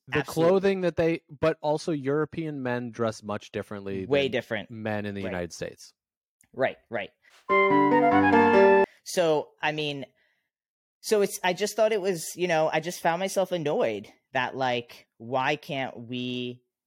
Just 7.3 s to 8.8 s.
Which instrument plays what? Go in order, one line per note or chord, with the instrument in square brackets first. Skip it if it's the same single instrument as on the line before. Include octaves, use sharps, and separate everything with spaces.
[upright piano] G3 [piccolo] C6
[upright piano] D3 [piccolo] B5
[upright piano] B3 [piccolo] A#5
[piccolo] F5
[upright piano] G2 [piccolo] F#5
[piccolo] G#5
[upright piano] A#3 [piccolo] A5
[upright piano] G3